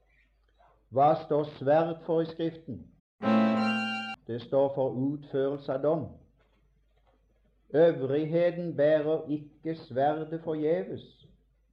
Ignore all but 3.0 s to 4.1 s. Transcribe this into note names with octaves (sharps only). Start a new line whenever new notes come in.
A#2 A3 C4 C#4 E4
G5 F6